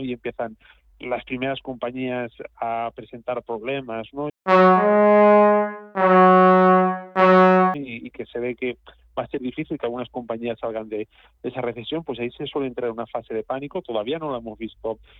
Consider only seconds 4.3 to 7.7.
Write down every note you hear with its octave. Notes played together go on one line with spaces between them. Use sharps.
F#3
G#3
F#3
F#3